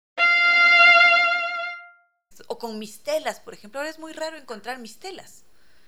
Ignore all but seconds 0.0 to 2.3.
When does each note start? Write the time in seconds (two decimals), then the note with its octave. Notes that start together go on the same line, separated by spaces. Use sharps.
0.19 F5 F6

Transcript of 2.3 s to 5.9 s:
o con mistelas, por ejemplo. Ahora es muy raro encontrar mistelas.